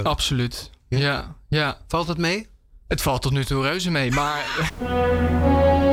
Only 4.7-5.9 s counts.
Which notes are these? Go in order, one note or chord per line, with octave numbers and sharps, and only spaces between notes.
E2 D3 F#3 B3
C#4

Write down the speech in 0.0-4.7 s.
absoluut. Ja? Ja, ja. Valt het mee? Het valt tot nu toe reuze mee, maar